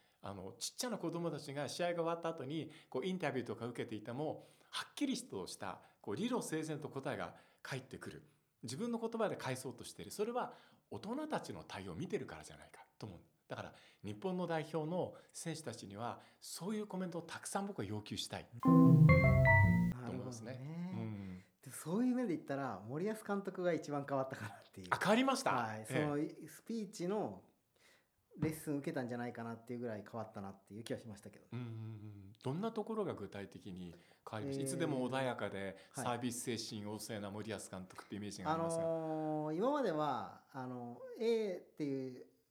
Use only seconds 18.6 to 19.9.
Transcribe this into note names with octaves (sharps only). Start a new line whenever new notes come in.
E3 C4 C6
C3 D#3
F2 F#3 C5 C#6 C7
B1 C3 E5
G2 A#5 B6
A#1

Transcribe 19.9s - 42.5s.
と思いますね。ね。うん、そういう目で言ったら森保監督が一番変わったかなっていう。あ変わりました。はい、そのスピーチのレッスン受けたんじゃないかなっていうぐらい変わったなっていう気はしましたけど、うんうんうん、どんなところが具体的に 変わりました、えー、いつでも穏やかでサービス精神旺盛な森保監督ってイメージがありますが、あのー、今まではあの A っていう